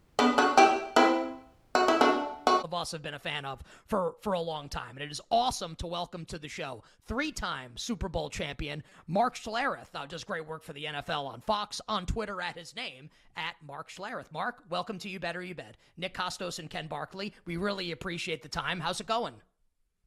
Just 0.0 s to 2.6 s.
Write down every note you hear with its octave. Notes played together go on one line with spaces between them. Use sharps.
B3 D4
D4 F#4
E4 G4
C4 E4
F#4
E4
D4 F#4
F#4